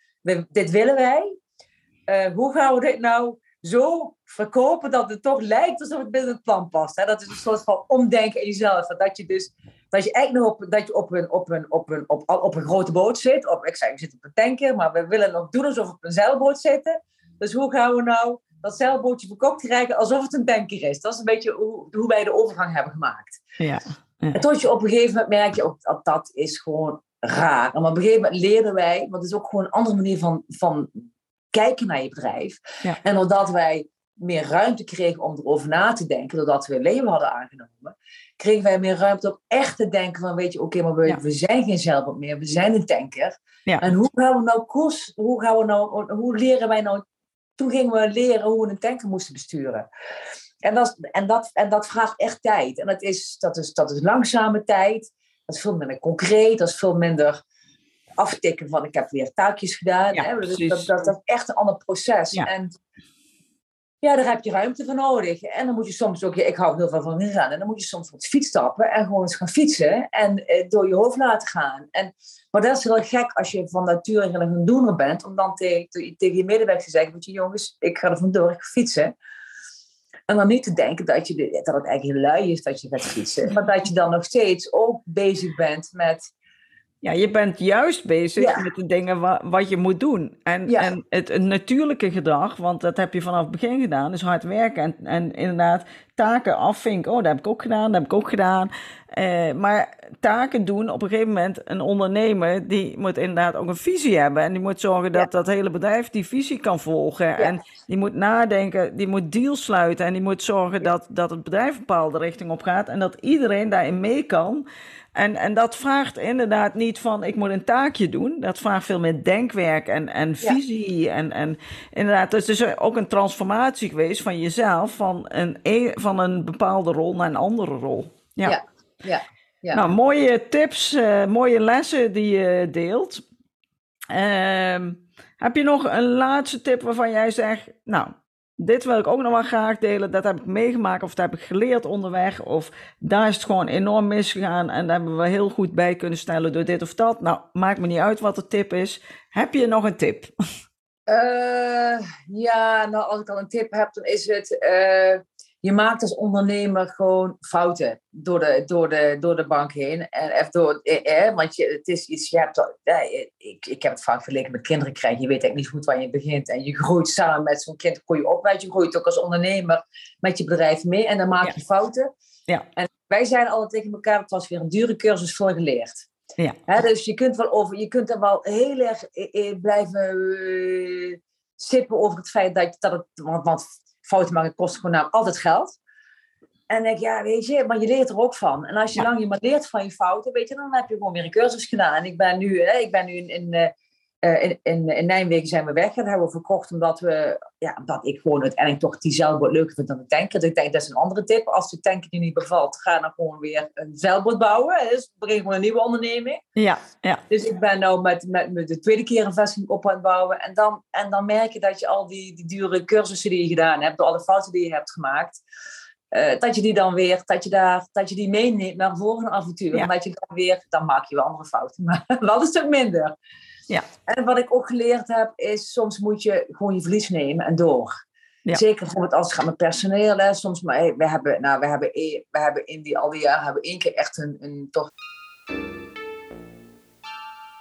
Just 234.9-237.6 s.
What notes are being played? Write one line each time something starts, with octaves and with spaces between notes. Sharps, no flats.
D#6 F6
C#2 F#2 D#3 A5 D6 E6
A4
A#1
A5 D6 E6 F6 G6